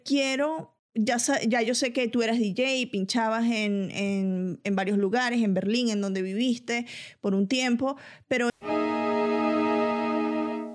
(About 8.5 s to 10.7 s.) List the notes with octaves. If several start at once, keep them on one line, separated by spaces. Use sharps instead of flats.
A#3 D#4 G#4 E5